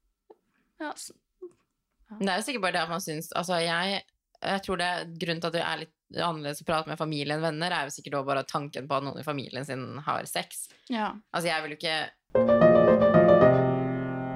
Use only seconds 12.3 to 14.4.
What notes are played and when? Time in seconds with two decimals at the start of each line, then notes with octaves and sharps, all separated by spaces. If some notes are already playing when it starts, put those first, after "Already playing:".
12.35 A#2 C5
12.49 D5
12.61 F3 D#5
12.75 D5
12.88 A2 C5
13.02 D5
13.14 F3 D#5
13.28 D5
13.41 C3 D#5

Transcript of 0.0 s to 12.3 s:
ja, så, ja. Det er jo sikkert bare det man syns Altså, jeg, jeg tror det grunnen til at det er litt annerledes å prate med familie enn venner, er jo sikkert også bare tanken på at noen i familien sin har sex. ja. Altså, jeg vil jo ikke